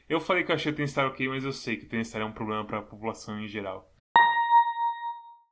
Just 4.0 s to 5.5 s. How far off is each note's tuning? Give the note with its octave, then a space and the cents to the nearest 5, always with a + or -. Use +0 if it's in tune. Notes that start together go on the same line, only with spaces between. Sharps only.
A#5 +10